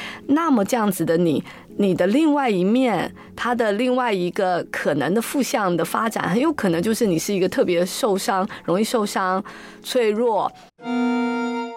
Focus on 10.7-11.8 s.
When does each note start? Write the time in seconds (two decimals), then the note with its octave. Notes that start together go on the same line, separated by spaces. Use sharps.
10.82 B3 A#4 F5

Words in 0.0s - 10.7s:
那么这样子的你，你的另外一面，它的另外一个可能的负向的发展，很有可能就是你是一个特别受伤、容易受伤、脆弱。